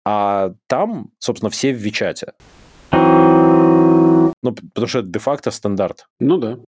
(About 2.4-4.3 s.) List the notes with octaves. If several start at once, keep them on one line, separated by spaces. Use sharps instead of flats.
E3 F#3 C4 D#4